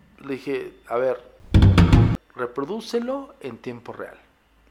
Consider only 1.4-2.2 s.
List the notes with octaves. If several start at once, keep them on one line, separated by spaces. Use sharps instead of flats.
G#2
G2
F2
A#2